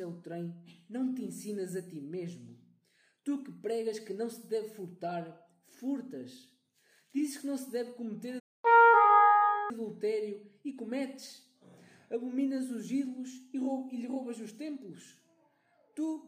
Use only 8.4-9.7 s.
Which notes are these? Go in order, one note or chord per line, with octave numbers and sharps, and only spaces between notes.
A#4
G#4